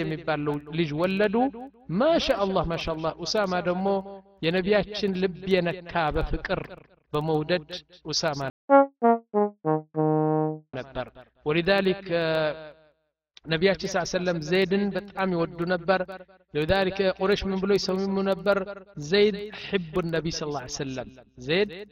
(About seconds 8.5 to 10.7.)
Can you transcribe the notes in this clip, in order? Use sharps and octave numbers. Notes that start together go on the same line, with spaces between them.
C#4
A#3
G#3
D#3
D#3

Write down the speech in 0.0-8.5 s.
يبالو لج ولدو ما شاء الله ما شاء الله. أسامة دمو ينبياتشن لبيا ينكا بفكر بمودد أسامة